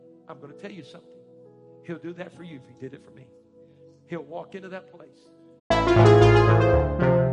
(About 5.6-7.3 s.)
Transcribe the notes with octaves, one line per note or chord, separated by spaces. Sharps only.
A1 E4
F4
A2 E3
G#4
A1 F4
G#4
A2 E3
C5
D2
C3 F3